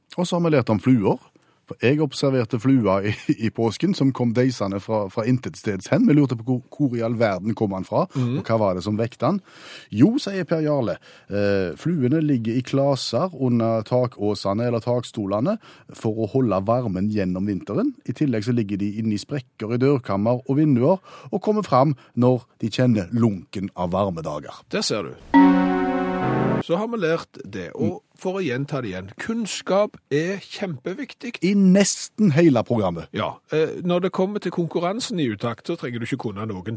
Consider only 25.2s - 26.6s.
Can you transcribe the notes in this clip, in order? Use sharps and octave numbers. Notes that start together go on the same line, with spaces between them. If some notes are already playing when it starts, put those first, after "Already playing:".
F#3 C4 C#4 F#4
C3 D#3 F#3 A3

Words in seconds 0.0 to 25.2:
Og så har vi lært om fluer. Jeg observerte flua i, i påsken som kom deisende fra, fra intetsteds hen. Vi lurte på hvor, hvor i all verden kom han fra, og hva var det som vekte han. Jo, sier Per Jarle, eh, fluene ligger i klaser under takåsene eller takstolene for å holde varmen gjennom vinteren. I tillegg så ligger de inne i sprekker i dørkammer og vinduer, og kommer fram når de kjenner lunken av varmedager. Det ser du.